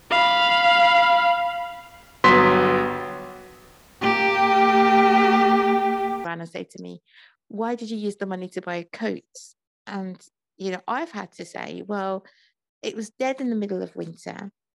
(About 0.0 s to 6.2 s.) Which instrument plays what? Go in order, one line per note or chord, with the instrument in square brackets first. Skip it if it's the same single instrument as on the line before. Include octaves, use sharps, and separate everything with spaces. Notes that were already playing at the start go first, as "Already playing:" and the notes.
[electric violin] F5 B5
[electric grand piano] G1 F#3 B3 C6 B6
[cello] A#3 G4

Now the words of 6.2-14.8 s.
around and say to me, Why did you use the money to buy coats? And, you know, I've had to say, Well, it was dead in the middle of winter.